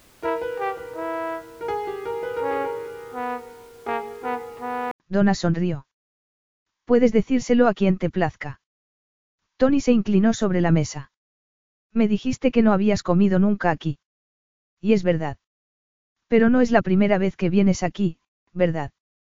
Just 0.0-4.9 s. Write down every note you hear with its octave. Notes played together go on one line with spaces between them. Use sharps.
E4 A#4
B4
G4
B4
E4
A#4
G#4
G4
A#4
B4
A#4
C#4
G#4
A#4
B3
A#3 G#4
B3 A#4
B3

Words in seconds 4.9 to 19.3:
Donna sonrió. Puedes decírselo a quien te plazca. Tony se inclinó sobre la mesa. Me dijiste que no habías comido nunca aquí. Y es verdad. Pero no es la primera vez que vienes aquí, ¿verdad?